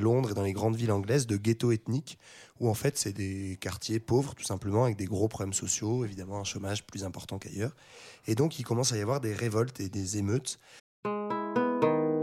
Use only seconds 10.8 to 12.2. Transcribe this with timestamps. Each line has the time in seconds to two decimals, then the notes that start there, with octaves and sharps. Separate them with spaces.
11.05 G#3
11.30 E4
11.56 B3
11.82 D#3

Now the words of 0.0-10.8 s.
Londres et dans les grandes villes anglaises de ghettos ethniques où en fait c'est des quartiers pauvres tout simplement avec des gros problèmes sociaux, évidemment un chômage plus important qu'ailleurs. Et donc il commence à y avoir des révoltes et des émeutes